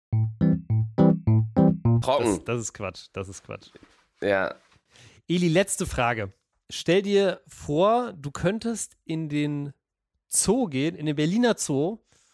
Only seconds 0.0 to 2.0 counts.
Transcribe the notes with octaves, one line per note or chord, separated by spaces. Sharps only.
A2
E3 G3 C4
A2
E3 G3 C4
A2
E3 G3 C4
A#2